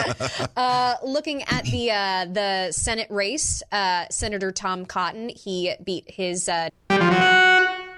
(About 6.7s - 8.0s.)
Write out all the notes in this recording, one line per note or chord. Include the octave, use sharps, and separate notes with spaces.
G3
F3
F#3
F#4